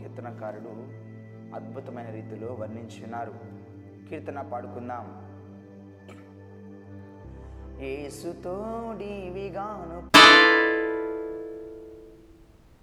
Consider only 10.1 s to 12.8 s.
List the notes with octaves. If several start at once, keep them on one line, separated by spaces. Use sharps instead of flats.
E4 F4 A4 B4 D5 D#5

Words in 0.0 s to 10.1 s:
కీర్తనకారుడు అద్భుతమైన రీతిలో వర్ణించున్నారు. కీర్తన పాడుకుందాం. ఏసుతోడివిగాను